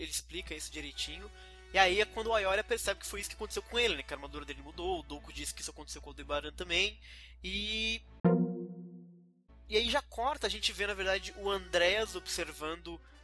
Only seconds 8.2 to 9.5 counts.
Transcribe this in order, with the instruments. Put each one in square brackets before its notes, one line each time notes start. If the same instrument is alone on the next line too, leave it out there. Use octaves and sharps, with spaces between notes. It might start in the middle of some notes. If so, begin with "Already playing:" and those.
[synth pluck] F3 F#3 B3 F4 A#4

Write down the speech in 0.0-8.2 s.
explica isso direitinho, e aí é quando o Ayoria percebe que foi isso que aconteceu com ele, né? Que a armadura dele mudou, o Doku disse que isso aconteceu com o Debaran também. E